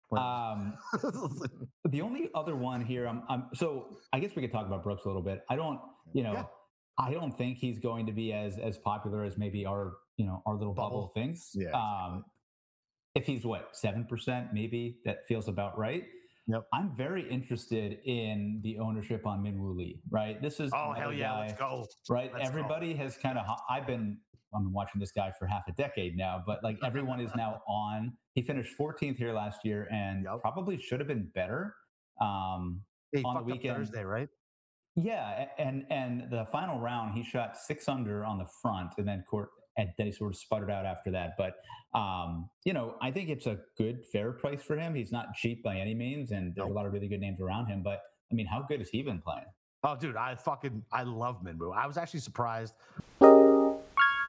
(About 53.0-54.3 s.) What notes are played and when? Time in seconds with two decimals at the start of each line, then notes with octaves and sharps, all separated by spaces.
53.21 C#4 G4 G#4 A#4 D#5
53.97 C#6 F6 G#6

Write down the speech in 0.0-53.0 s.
Um, the only other one here, I'm, I'm, so I guess we could talk about Brooks a little bit. I don't, you know, yeah. I don't think he's going to be as as popular as maybe our you know our little bubble, bubble thinks. Yeah. Um, if he's what seven percent, maybe that feels about right. Yep. I'm very interested in the ownership on Minwoo Lee. Right. This is oh hell yeah, guy, let's go. Right. Let's Everybody go. has kind of. I've been I've been watching this guy for half a decade now, but like everyone is now on. He finished 14th here last year and yep. probably should have been better. Um, yeah, on the weekend Thursday, right? Yeah, and and the final round he shot six under on the front, and then court and then he sort of sputtered out after that. But um, you know, I think it's a good fair price for him. He's not cheap by any means, and there's a lot of really good names around him. But I mean, how good has he been playing? Oh, dude, I fucking I love Minwoo. I was actually surprised